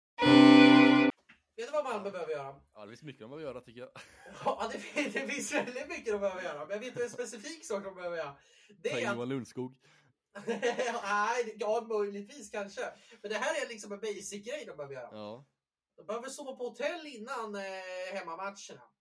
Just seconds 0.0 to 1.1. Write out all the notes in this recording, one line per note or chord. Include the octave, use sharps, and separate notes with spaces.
C3 D4 B4